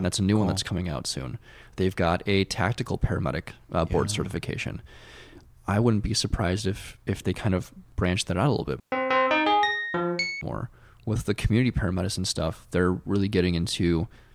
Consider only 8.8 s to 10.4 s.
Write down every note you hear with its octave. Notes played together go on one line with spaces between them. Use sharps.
C4
C4
D#4
G#4
A#6
F3
C#7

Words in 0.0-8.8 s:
That's a new one that's coming out soon. They've got a tactical paramedic uh, board Yeah. certification. I wouldn't be surprised if if they kind of branch that out a little bit